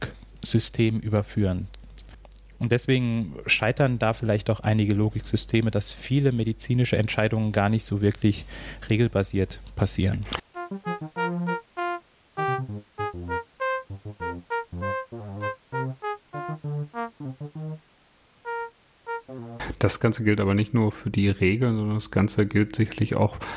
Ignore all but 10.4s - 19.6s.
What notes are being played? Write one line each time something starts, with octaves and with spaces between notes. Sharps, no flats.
F4
G3
F3 G#4
D#3
F3 A#4
A#4
F4
D#3 G4
C3
C3
G#2
G#2 G#4
F2
A#4
C5
G2
G#2
F2 A#4
A#4
F2
G2 C5
A#2
G#2
G2
G#2
C5
C3 A#4
G#4
D3 F4
D#3
D3
A#3
D3
C3
D3
D#3
A#4
A#4
C3
A#2